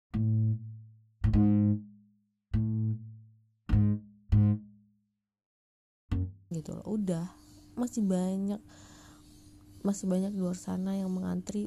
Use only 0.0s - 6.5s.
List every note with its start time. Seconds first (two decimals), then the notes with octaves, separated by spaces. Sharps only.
0.14 A2
1.24 A2
1.33 G#2
2.53 A2
3.69 G2
3.73 G#2
4.32 G#2
6.11 F#2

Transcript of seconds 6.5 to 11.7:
gitu loh. Udah. Masih banyak masih banyak di luar sana yang mengantri